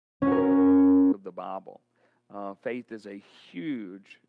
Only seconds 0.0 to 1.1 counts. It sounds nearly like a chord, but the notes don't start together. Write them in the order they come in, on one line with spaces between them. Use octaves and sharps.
C#4 F#4 A#4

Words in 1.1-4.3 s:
of the Bible. Uh, faith is a huge